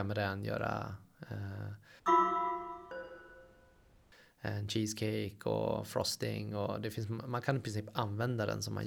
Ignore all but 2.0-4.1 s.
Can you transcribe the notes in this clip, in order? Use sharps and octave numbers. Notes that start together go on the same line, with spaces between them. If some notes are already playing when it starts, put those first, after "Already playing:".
F4 F#4 F5 B5 D6 E6
C5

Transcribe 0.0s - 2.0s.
med den, göra eh,